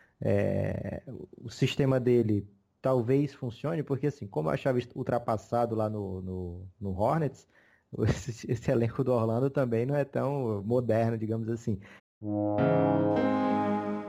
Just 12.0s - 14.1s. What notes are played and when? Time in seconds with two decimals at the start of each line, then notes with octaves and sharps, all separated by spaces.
12.24 G#2
12.58 C#3 E3
13.16 G#3 C4
13.50 G#2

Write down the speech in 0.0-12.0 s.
É, o sistema dele talvez funcione, porque assim, como eu achava ultrapassado lá no, no, no Hornets, esse, esse, elenco do Orlando também não é tão moderno, digamos assim